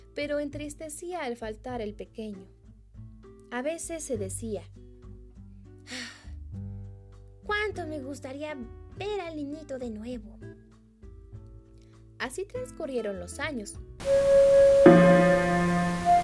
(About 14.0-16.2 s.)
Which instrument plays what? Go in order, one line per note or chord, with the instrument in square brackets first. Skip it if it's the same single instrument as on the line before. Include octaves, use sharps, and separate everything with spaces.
[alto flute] C#5
[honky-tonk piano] F3
[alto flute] F5